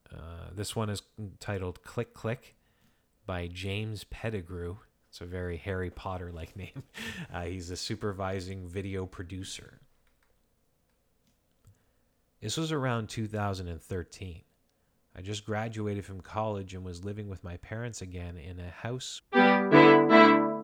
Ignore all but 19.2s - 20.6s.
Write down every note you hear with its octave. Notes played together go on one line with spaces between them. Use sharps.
G3 B3 G4
D3 B3 E4
D3 A3 E4